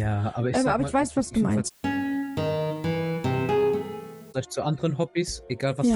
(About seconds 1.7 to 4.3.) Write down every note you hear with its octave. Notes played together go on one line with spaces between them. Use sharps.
C#4
D#3
E3
C3
G#4
A3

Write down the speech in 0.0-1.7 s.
Ja, aber ich, Ähm, aber mal, ich weiß, was du im meinst.